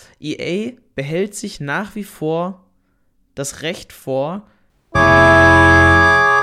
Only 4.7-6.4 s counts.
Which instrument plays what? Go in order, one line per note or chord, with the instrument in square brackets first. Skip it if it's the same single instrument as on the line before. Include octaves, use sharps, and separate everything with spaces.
[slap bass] F1 B2 [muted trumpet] E4 [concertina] G#4 C#5 D6